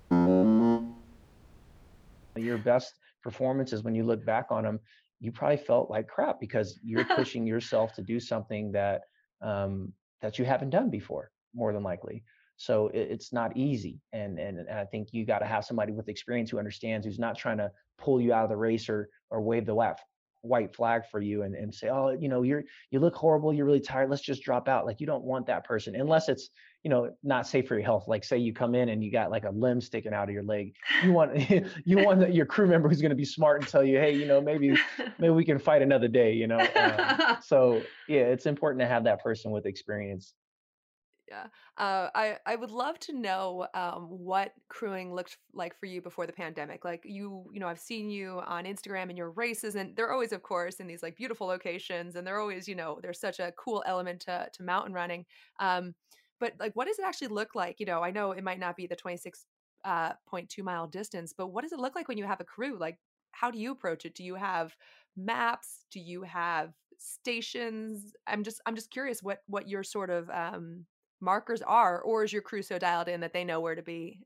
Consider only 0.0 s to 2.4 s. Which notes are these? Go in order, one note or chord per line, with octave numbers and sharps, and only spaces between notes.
F2
F#2
A2
A#2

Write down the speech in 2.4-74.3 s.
your best performances when you look back on them you probably felt like crap because you're pushing yourself to do something that um, that you haven't done before, more than likely. So it, it's not easy, and, and and I think you got to have somebody with experience who understands, who's not trying to pull you out of the race or or wave the white white flag for you and, and say, oh, you know, you're you look horrible, you're really tired, let's just drop out. Like you don't want that person unless it's you know not safe for your health like say you come in and you got like a limb sticking out of your leg you want you want your crew member who's going to be smart and tell you hey you know maybe maybe we can fight another day you know um, so yeah it's important to have that person with experience yeah uh, i i would love to know um, what crewing looked like for you before the pandemic like you you know i've seen you on instagram and your races and they're always of course in these like beautiful locations and they're always you know there's such a cool element to to mountain running um, but like what does it actually look like? You know i know it might not be the 26 uh, 0.2 mile distance but what does it look like when you have a crew? Like how do you approach it? Do you have maps? Do you have stations? I'm just i'm just curious what what your sort of um markers are or is your crew so dialed in that they know where to be